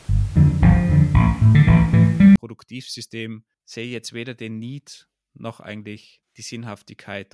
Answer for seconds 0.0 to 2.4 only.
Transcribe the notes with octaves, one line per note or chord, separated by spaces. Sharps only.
G1
F2 D3
G1 F3
F2 D3
A1
A2
D3
A1 E3
A2 E3
G3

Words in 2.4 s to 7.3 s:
Produktivsystem sehe ich jetzt weder den Need noch eigentlich die Sinnhaftigkeit